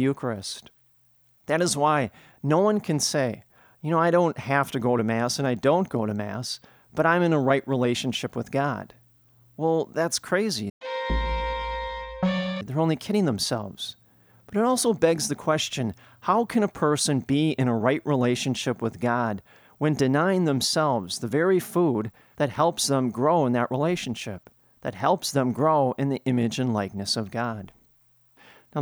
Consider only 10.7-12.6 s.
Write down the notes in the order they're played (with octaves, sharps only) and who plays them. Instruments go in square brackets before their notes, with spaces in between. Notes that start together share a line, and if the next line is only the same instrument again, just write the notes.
[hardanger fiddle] A#4 C5
[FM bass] A1
[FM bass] F#3 [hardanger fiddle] C#5 D5